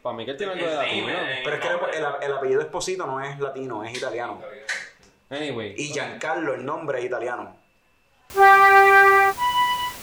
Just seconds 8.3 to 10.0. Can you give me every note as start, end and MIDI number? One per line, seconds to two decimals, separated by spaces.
8.35 9.27 67
9.37 9.89 83